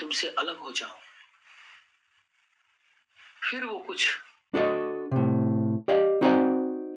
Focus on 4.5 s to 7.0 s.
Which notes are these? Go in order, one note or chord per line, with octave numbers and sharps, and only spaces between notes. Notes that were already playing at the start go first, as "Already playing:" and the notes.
D4 F#4 A4 D#5
A2 C3
G4 D5 D#5 F5
C4 D#4 F#4 C5 D5 G#5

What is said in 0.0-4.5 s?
तुमसे अलग हो जाऊँ। फिर वो कुछ